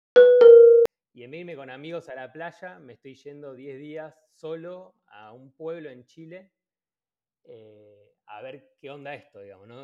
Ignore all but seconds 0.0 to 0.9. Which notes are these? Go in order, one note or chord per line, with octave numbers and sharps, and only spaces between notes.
B4
A#4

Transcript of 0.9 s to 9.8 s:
Y en irme con amigos a la playa, me estoy yendo 10 días solo a un pueblo en Chile eh, a ver qué onda esto, digamos, ¿no?